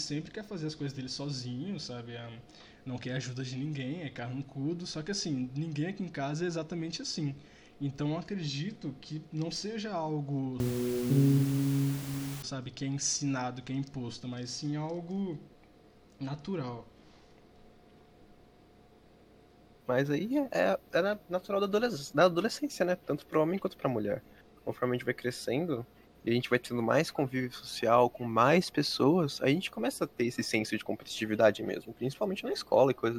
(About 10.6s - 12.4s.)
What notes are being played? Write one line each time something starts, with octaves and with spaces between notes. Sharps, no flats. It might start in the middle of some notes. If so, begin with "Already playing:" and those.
Already playing: B2
C#3
C#3
C#3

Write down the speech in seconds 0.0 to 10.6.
sempre quer fazer as coisas dele sozinho, sabe? É, Não quer ajuda de ninguém, é carrancudo, só que assim, ninguém aqui em casa é exatamente assim. Então acredito que não seja algo,